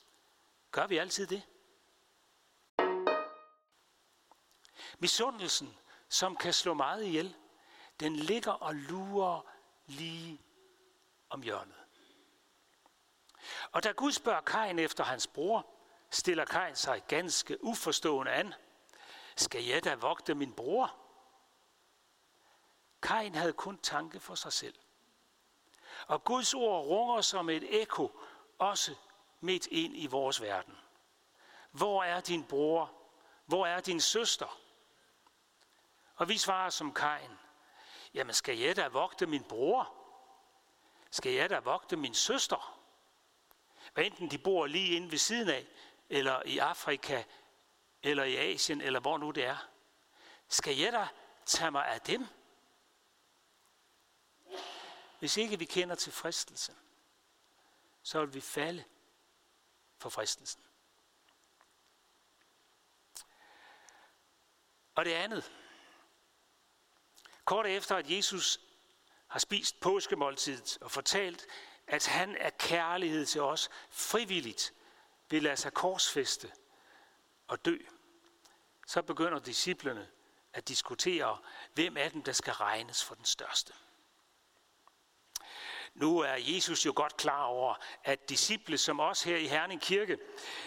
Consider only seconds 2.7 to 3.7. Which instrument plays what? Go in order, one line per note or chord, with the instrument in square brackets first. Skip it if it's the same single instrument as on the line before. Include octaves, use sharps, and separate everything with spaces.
[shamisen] F#3
D#5